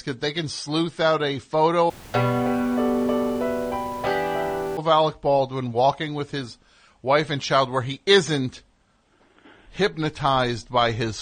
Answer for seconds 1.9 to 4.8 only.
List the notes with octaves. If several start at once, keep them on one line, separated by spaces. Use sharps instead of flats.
B2 G3 B3 G5 B5
G4 B4
A4 D5
A4 D5
B4 E5
G5 B5
E3 B3 D4 G4 D5 G5
B4 E5